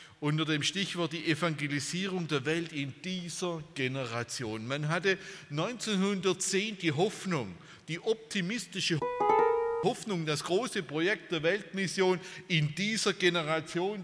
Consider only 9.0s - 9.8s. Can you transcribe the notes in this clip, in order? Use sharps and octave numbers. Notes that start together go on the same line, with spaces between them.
B4
G#4
A4
A#4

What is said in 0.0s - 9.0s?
unter dem Stichwort die Evangelisierung der Welt in dieser Generation. Man hatte 1910 die Hoffnung, die optimistische